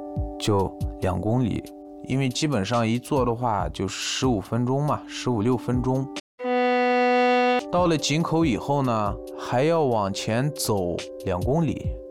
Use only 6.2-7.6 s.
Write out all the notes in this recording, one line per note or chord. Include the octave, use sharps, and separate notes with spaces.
B3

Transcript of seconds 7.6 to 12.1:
到了井口以后呢，还要往前走两公里，